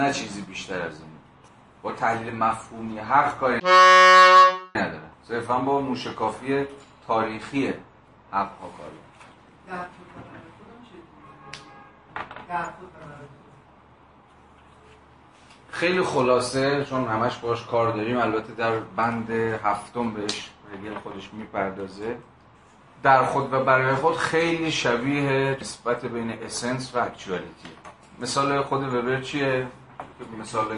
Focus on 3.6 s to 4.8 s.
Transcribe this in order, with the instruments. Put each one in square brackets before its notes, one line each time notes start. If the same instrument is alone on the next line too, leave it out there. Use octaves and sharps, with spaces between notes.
[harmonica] F#3